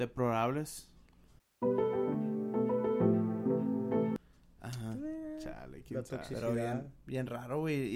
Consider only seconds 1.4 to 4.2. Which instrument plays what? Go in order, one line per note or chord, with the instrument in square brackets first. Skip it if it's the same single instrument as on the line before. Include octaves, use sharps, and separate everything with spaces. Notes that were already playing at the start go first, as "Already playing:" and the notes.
[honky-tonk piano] B2 G3 B4
A4
G4
D3 A3
B2 A3 A4
B4
A4
A2 F3 A3 G4
C3 E3 A3
C3 E3 A3 A4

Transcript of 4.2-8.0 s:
Ajá. Chale, quién La sabe. Pero bien, bien raro, güey.